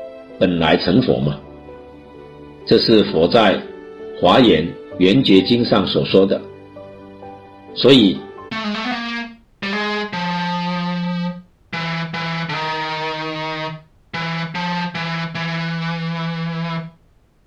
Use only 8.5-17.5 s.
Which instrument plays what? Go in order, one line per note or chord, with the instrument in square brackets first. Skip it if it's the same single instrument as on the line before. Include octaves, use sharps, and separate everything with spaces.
[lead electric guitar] A3
G#3
A3
B3
A#3
G3
G#3
F3
E3
E3
D3
D#3
E3
F3
E3
E3